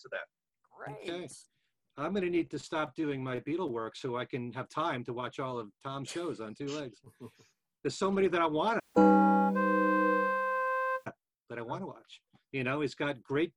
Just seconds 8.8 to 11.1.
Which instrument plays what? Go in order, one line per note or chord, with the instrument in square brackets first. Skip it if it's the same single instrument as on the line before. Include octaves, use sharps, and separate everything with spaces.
[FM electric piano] G3 D#4 B4 [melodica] C#4
[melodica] C5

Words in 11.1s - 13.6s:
to that I want to watch. You know, he's got great